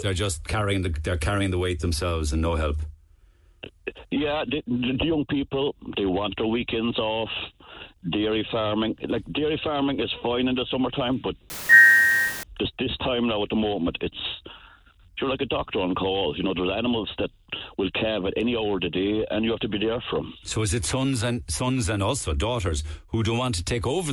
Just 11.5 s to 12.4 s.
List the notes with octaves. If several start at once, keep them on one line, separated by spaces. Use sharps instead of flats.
G6 A6 A#6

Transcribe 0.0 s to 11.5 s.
They're just carrying the they're carrying the weight themselves and no help. Yeah, the, the, young people they want their weekends off. Dairy farming, like dairy farming, is fine in the summertime, but